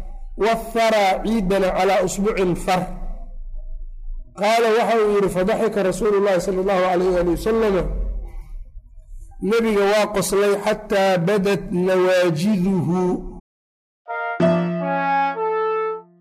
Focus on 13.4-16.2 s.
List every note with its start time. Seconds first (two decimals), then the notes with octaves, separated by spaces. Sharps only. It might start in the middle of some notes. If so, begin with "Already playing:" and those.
14.08 A#4 D#5 F5
14.40 F3 A#3 D4 F4 E5
14.81 C#4 G#5
15.37 A4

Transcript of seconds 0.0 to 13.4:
waatharaa ciidana calaa usbucin far qaala waxa uu yidhi fadaxika rasuulu llahi sala allahu calayh ali wasalama nebiga waa qoslay xataa badat nawaajiduhu